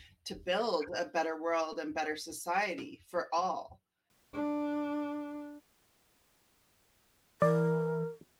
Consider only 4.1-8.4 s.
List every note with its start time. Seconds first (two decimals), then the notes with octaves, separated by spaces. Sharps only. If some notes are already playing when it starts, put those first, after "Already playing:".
4.33 D4
7.42 E3 A#4 D5